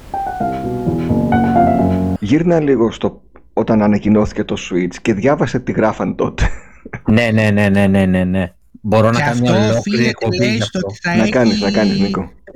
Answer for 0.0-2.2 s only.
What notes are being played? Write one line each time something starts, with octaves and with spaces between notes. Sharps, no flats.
G5
F#5
C2 F5
B2
E2
F#1
F#1 F#5
F#5
F2 F5
E5
F#2 E5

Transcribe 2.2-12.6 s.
Γύρνα λίγο στο, όταν ανακοινώθηκε το Switch και διάβασε τι γράφαν τότε. ναι, ναι, ναι, ναι, ναι, ναι. Ναι. Μπορώ να κάνω μια ολόκληρη εκπομπή Να έχει... κάνεις, να κάνεις Νίκο.